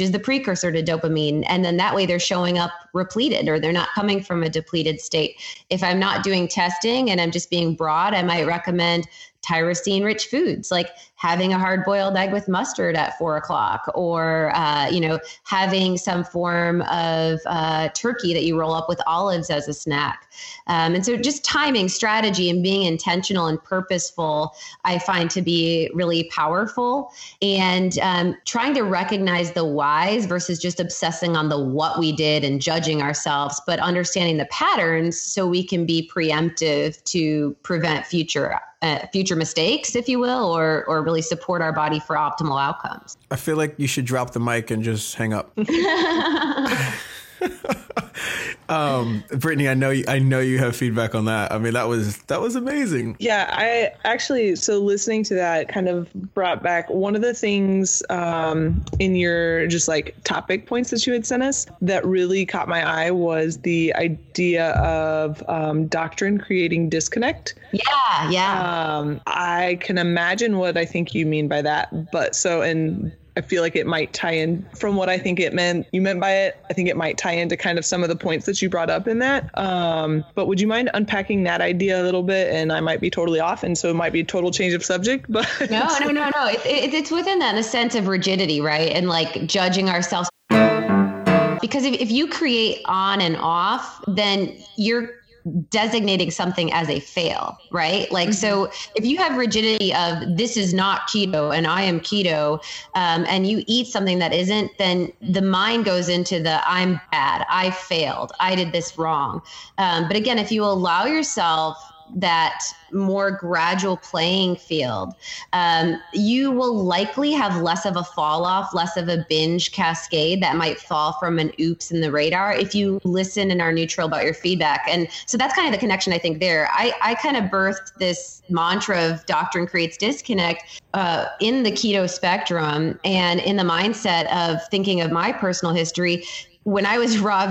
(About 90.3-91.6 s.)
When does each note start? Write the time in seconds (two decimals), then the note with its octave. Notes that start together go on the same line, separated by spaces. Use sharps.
90.51 A2 D#3 A3 E4
90.89 G2
91.26 F#2 D#3 A3 E4